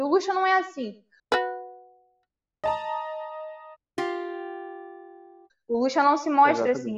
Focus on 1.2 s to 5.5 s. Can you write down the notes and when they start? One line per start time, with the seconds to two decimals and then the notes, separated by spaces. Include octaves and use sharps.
1.32 F#4 B4
2.64 D#5 A5 A#5
3.98 F4 G4